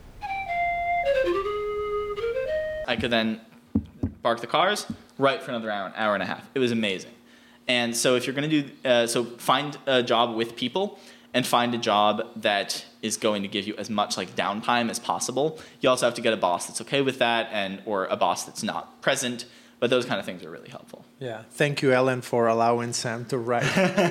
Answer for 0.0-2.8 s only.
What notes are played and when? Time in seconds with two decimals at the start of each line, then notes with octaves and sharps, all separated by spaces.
0.22 G#5
0.28 G5
0.47 F5
1.05 C#5
1.14 C5
1.25 F4
1.34 G4
1.44 G#4
2.16 G#4
2.21 A#4
2.34 C5
2.47 D#5